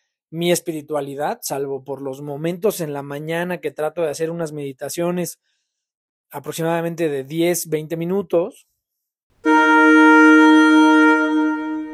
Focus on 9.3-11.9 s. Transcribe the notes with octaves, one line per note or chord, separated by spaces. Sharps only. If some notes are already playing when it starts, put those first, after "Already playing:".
D#4 A#4